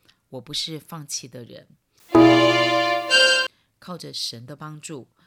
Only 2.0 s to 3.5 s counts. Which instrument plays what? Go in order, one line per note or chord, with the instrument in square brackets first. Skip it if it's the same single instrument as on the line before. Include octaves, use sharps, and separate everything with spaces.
[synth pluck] B2 E4 G#4 [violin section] F4 D5
[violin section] C5 F6 G6